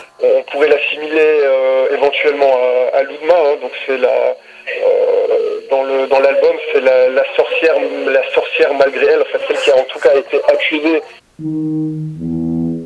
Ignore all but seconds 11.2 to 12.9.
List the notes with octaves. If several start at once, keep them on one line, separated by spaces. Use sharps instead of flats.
D#3
E2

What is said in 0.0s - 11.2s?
on pourrait l'assimiler euh, éventuellement à, à Ludma, hein. donc c'est la dans le dans l'album c'est la, la, sorcière la sorcière malgré elle, enfin celle qui a en tout cas été accusée